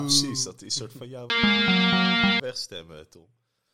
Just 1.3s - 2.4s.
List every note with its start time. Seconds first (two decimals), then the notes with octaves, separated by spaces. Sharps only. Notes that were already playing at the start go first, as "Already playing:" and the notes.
Already playing: A#3
1.43 G#3
1.68 F#3
1.92 F#3
2.23 G3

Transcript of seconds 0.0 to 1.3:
precies. Dat die soort van jou